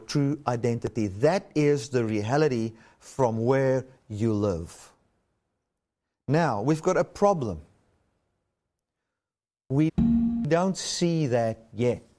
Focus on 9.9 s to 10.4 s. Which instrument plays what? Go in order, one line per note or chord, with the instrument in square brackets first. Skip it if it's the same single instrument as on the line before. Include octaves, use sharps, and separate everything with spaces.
[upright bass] A#3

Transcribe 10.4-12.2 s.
don't see that yet